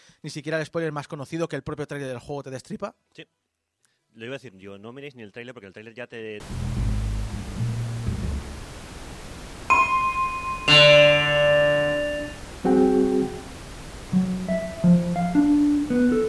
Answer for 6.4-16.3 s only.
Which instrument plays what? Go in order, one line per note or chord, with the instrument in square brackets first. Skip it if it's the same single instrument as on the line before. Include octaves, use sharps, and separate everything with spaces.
[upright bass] E1
G#1
G1
A#2
F#2
D2
[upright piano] C6 [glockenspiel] D#7
[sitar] D3 [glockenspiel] F7
[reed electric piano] G3 C4 F#4 G#4 G5
[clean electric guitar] F#3
E5
F3
F5
D4
B3
A4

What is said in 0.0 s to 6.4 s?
Ni siquiera el spoiler más conocido que el propio trailer del juego te destripa. Sí. Lo iba a decir yo, no miréis ni el tráiler porque el tráiler ya te